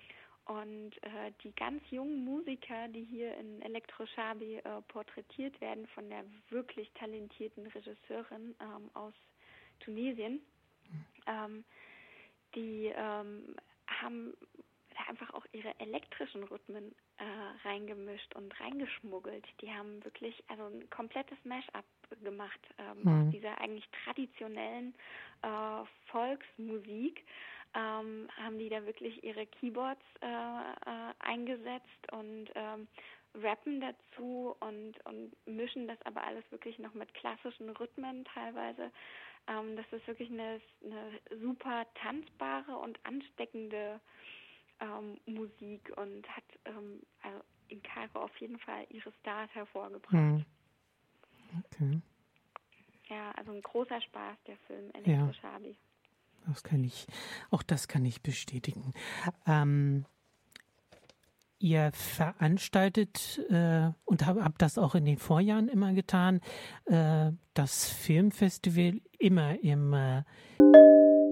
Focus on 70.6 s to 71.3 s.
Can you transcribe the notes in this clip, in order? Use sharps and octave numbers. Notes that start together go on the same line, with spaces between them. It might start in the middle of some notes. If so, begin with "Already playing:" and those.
Already playing: D4 G4 C5
D#5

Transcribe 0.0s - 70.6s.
Und äh, die ganz jungen Musiker, die hier in Elektroschabi äh, porträtiert werden von der wirklich talentierten Regisseurin ähm, aus Tunesien, ähm, die ähm, haben einfach auch ihre elektrischen Rhythmen äh, reingemischt und reingeschmuggelt. Die haben wirklich also ein komplettes Mash-up gemacht ähm, mhm. aus dieser eigentlich traditionellen äh, Volksmusik ähm, haben die da wirklich ihre Keyboards äh, äh, eingesetzt und ähm, rappen dazu und, und mischen das aber alles wirklich noch mit klassischen Rhythmen teilweise. Ähm, das ist wirklich eine, eine super tanzbare und ansteckende ähm, Musik und hat ähm, also in Kairo auf jeden Fall ihre Stars hervorgebracht. Mhm. Okay. Ja, also ein großer Spaß, der Film Elektro ja. Das kann ich, auch das kann ich bestätigen. Ähm, ihr veranstaltet äh, und habt hab das auch in den Vorjahren immer getan, äh, das Filmfestival immer im, äh,